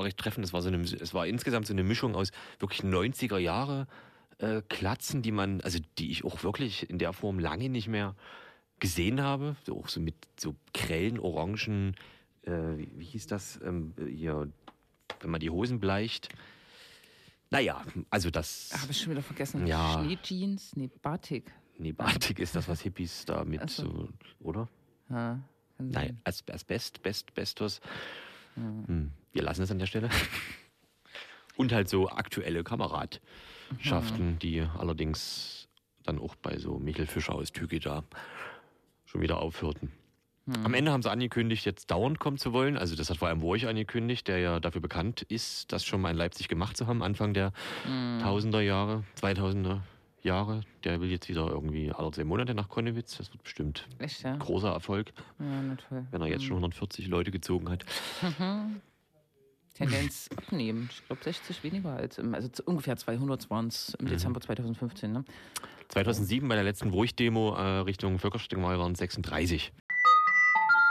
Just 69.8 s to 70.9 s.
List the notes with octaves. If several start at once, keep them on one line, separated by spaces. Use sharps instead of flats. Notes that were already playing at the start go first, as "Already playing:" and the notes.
B6
D#6
B6
A5
F6